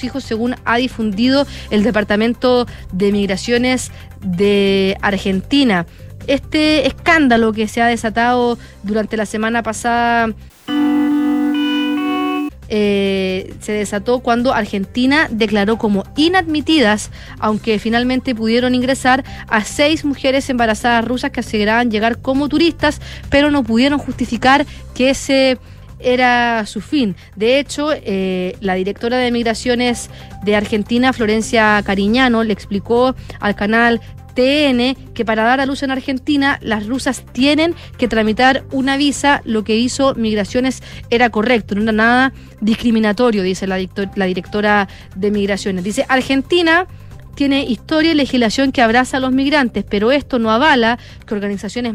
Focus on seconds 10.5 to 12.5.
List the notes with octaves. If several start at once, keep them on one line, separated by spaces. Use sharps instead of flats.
B3 D4
B3
B4
F#4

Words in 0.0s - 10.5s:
hijos según ha difundido el Departamento de Migraciones de Argentina. Este escándalo que se ha desatado durante la semana pasada